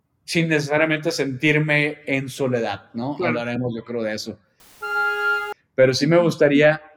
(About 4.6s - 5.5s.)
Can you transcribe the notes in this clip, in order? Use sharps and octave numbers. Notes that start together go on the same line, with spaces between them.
G#4 F6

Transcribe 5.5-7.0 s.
Pero sí me gustaría,